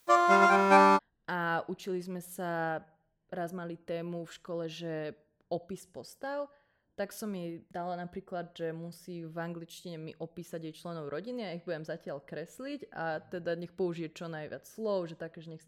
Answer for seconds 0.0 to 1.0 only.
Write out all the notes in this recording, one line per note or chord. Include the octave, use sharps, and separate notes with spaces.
F4 D5
G3 F5
F5
G3 G5
D4 G5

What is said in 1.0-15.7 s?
a učili sme sa raz mali tému v škole, že opis postav, tak som jej dala napríklad, že musí v angličtine mi opísať jej členov rodiny a ich budem zatiaľ kresliť a teda nech použije čo najviac slov, že také, že nech